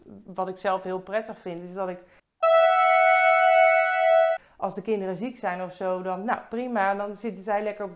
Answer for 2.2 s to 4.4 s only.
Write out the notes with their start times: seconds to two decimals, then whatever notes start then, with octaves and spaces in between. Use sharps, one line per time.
2.43 E5 F#5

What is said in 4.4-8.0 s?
als de kinderen ziek zijn of zo, dan nou prima, dan zitten zij lekker op